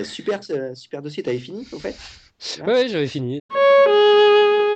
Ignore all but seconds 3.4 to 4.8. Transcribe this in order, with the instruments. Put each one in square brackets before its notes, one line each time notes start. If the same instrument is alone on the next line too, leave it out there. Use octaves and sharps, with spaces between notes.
[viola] C#5
G#4